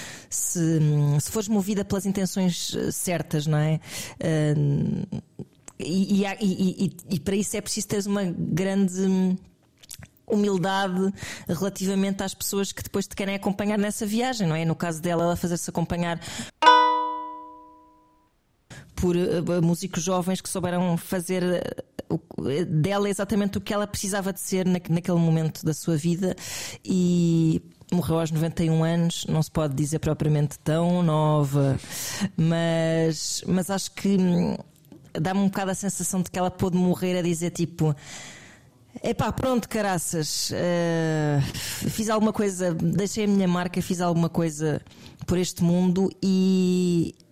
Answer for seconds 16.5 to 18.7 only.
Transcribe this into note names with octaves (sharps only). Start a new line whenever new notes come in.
D#4 B4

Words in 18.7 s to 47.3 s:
por uh, músicos jovens que souberam fazer uh, dela exatamente o que ela precisava de ser na, naquele momento da sua vida e morreu aos 91 anos, não se pode dizer propriamente tão nova, mas, mas acho que hum, dá-me um bocado a sensação de que ela pôde morrer a dizer tipo Epá, pronto, caraças. Uh, fiz alguma coisa, deixei a minha marca, fiz alguma coisa por este mundo e,